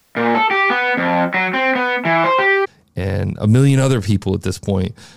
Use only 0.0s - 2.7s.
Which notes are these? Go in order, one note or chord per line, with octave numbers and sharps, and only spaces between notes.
A#2
A4
G4
B3
F2
F#3
C4
B3
E3
C5
G4